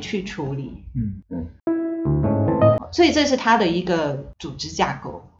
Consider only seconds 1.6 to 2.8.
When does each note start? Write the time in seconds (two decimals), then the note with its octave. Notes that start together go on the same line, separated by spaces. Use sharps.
1.67 E4
2.05 D2
2.23 G#2 A3 C#4
2.48 E3 C4 A5
2.62 A2 D#5